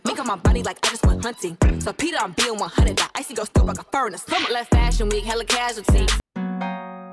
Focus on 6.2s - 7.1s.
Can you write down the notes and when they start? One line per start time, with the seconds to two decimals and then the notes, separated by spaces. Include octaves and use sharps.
6.36 F#3 A#3 B3
6.61 C#5 F5 G5 A#5 D#6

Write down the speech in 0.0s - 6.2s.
Make up my body like I just went hunting. So Peter, I'm being 100. That icy go still like a fur in the summer. Left fashion week, hella casualties.